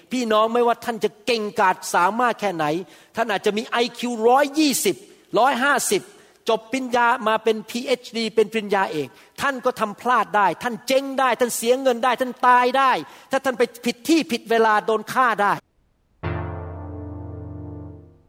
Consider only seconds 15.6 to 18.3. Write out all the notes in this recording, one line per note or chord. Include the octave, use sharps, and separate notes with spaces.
F2 A2 D#3 D4 F4